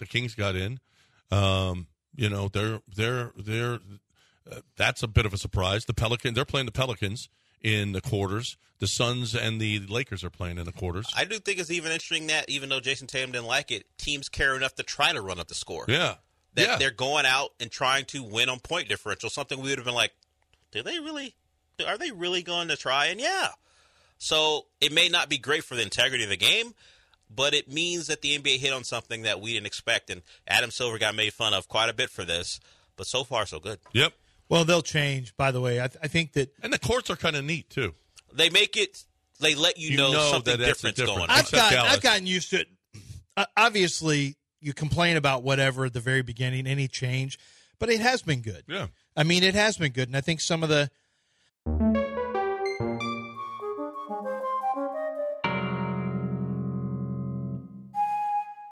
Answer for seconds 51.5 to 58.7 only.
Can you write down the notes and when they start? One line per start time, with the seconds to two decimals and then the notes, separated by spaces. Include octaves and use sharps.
51.66 D#2
51.80 A3
51.95 C#5
52.17 B4
52.35 G4
52.66 C7
52.80 A#2
53.00 D6
53.36 C#6
53.61 G#4
53.77 D4
53.94 C#6
54.09 G#3
54.23 C5
54.42 C6
54.62 G5
54.75 C#4
54.93 D#5
55.16 D5
55.44 C2 F2 F#3 G#3 A#4
57.95 G#5